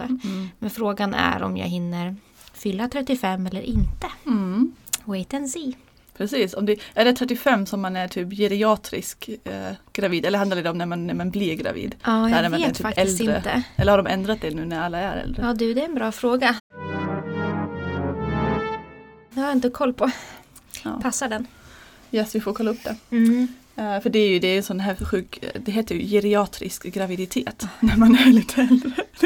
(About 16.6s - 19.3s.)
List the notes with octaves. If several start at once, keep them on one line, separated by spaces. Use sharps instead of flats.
F#2 D#3 G3 B4
G2 E3 G#3 A#4
F2 C#3 F#3 A#4
D2 C3 E3 G#3 A4